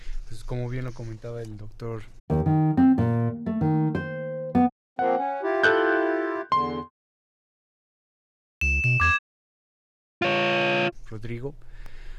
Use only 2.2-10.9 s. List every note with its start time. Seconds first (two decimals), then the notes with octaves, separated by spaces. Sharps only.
2.30 D#2
2.46 D#3
2.77 C4
2.98 A#2
3.46 A3
3.61 D#3
3.95 C5
4.55 B3
4.99 F3 A#3 C4 F#5
5.17 C#4
5.43 E4 F4 G4
5.63 A4 F#6 G6
6.52 E2 D3 C6
8.61 C#2 E7
8.84 B2 E7
9.00 E2 D6 G#6 E7
10.22 F4 C#5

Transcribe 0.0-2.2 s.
Pues como bien lo comentaba el doctor